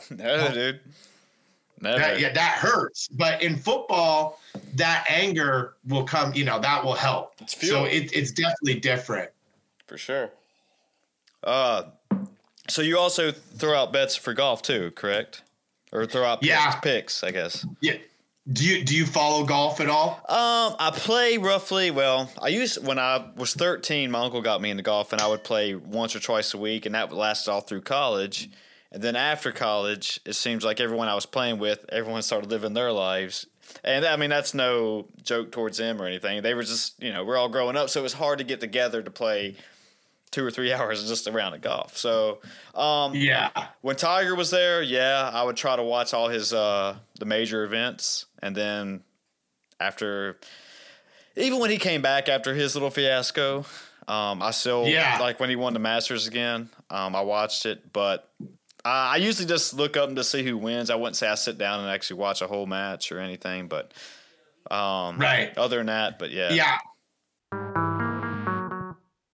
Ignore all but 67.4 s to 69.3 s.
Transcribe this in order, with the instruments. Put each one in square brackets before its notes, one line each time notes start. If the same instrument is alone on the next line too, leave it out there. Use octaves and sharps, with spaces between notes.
[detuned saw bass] G#2 [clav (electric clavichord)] G3
[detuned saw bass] G#2 [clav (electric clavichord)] E3
[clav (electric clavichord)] A#3
A#3
F#3
F#3